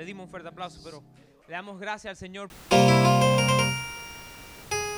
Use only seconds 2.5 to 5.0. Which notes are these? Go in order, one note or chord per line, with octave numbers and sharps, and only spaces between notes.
C3 G3 A#3 F4
E4
F4
C5
A#4
C5
A#4
G#4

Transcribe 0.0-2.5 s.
dimos un fuerte aplauso, pero le damos gracias al Señor